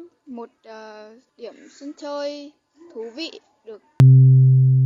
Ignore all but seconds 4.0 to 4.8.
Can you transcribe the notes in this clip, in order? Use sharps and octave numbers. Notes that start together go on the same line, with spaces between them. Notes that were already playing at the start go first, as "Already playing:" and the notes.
Already playing: C3